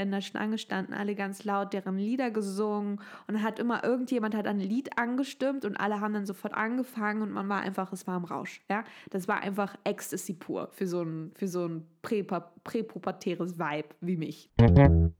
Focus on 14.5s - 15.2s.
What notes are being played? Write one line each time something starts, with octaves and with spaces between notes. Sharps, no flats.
A#2
F2
C#3
E2